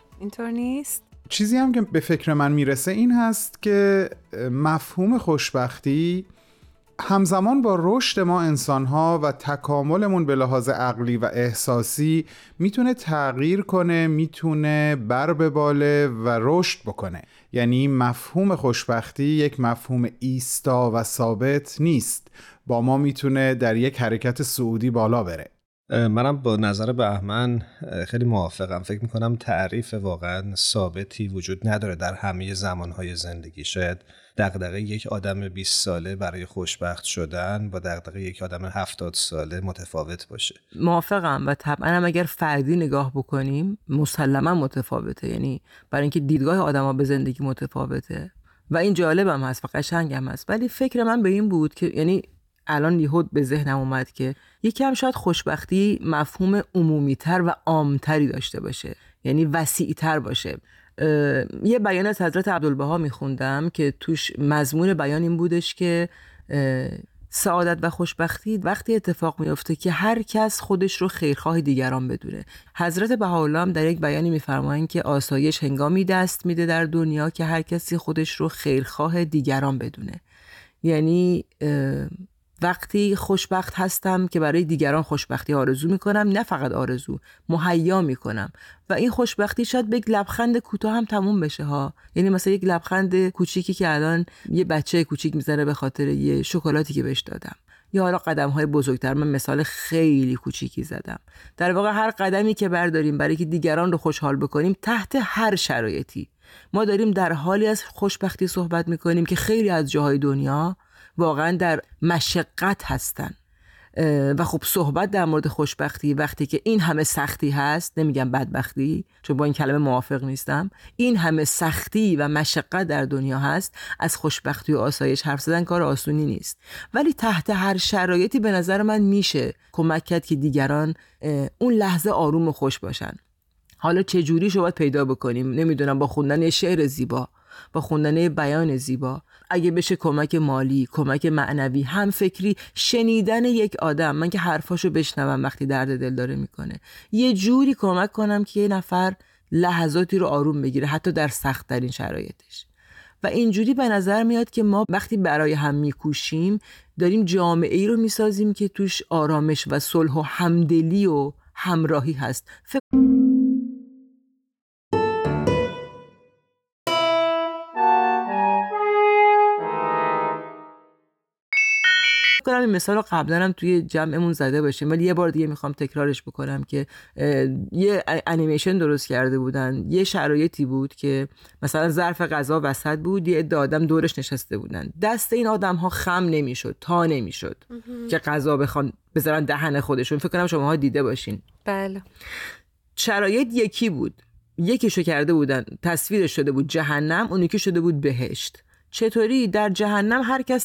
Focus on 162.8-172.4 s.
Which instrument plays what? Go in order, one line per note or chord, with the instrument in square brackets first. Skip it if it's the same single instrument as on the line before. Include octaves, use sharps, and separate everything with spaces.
[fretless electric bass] A3 A#3 C4
[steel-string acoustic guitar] A4
D2
B4
[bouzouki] E4
[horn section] A#3 F#4 G4 A5
G3 G#5 A#5
G#4
D#3 E3 G#3 A3 D#4 G4
[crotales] C#7 E7
F#6 A#6 G7
C#7 D7 F#7
B6 C#7 D7 F#7 G7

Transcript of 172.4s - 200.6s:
کنم این مثال رو قبلا هم توی جمعمون زده باشیم ولی یه بار دیگه می‌خوام تکرارش بکنم که یه انیمیشن درست کرده بودن یه شرایطی بود که مثلا ظرف غذا وسط بود یه عده آدم دورش نشسته بودن. دست این آدم ها خم نمی‌شد تا نمی‌شد که غذا بخوان بذارن دهن خودشون. فکر کنم شماها دیده باشین. بله. شرایط یکی بود. یکیشو کرده بودن. تصویرش شده بود جهنم اون یکی شده بود بهشت. چطوری در جهنم هر کس